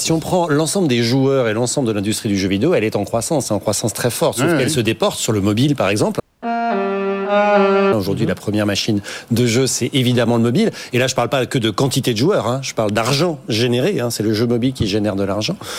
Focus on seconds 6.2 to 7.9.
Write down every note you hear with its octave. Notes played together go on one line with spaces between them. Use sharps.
A#3
G3
G#3
G3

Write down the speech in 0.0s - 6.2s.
Si on prend l'ensemble des joueurs et l'ensemble de l'industrie du jeu vidéo, elle est en croissance, en croissance très forte. Sauf qu'elle se déporte sur le mobile, par exemple.